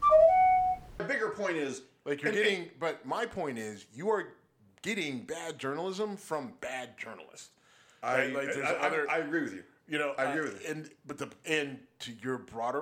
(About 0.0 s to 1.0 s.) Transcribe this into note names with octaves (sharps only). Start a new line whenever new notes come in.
D6
D#5
E5
F#5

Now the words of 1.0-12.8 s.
bigger point is Like you're and- getting, but my point is, you are getting bad journalism from bad journalists. I, Right, like, there's I, I- other- I agree with you. You know, I agree uh, with you. And but the and to your broader